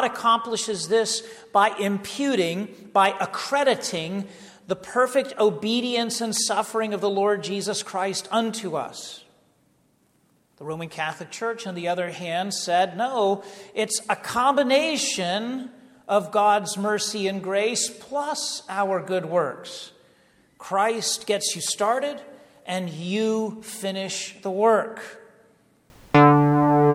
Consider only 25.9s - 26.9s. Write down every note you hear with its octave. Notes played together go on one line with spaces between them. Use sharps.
D3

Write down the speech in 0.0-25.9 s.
accomplishes this by imputing, by accrediting the perfect obedience and suffering of the Lord Jesus Christ unto us. The Roman Catholic Church, on the other hand, said, no, it's a combination of God's mercy and grace plus our good works. Christ gets you started, and you finish the work.